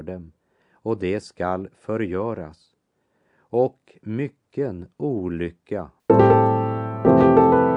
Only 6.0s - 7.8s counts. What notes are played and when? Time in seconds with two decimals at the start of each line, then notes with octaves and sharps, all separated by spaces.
6.10 A2 G3 C4 A4
6.19 G4
6.30 A4
7.05 F2 C3 E3 A3 C4 G4
7.21 G4
7.37 A4
7.52 B4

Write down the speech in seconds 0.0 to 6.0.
dem och det skall förgöras. Och mycken olycka